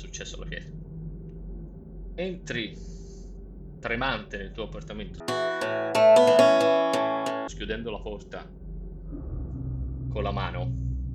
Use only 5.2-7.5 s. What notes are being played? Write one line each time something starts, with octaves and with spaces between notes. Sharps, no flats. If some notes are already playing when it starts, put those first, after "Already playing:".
Already playing: E2
E3 F#4
A2
A2 A3
B3
E3
C#4
E3
A2
A2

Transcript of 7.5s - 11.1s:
schiudendo la porta con la mano.